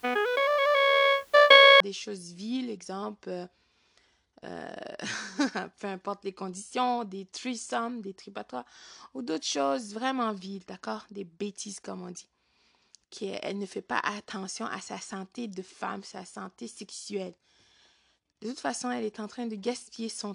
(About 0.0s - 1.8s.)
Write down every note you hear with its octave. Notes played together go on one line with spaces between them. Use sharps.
B3
G#4
B4
C#5
D5
C#5
D5
C#5
D5
C#5